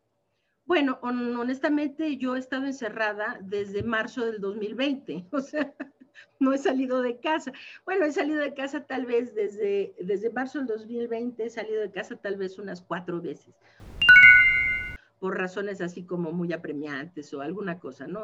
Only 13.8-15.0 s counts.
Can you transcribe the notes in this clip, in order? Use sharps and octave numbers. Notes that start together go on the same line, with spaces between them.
F7
F#6
C#7
C7